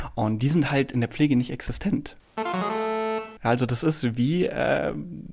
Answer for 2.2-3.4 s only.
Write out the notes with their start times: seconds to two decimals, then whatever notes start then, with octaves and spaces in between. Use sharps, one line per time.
2.37 A3
2.45 F4
2.53 F#3
2.61 G#3
2.69 A3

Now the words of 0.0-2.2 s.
und die sind halt in der Pflege nicht existent.